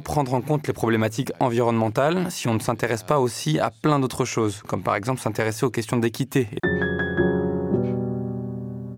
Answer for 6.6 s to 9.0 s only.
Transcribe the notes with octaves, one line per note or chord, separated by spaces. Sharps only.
F2 C#3 F#3 A6
G#6
G#6
F2 C#3 F#3 G#6
B2 G3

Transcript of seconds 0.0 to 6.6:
prendre en compte les problématiques environnementales si on ne s'intéresse pas aussi à plein d'autres choses, comme par exemple s'intéresser aux questions d'équité et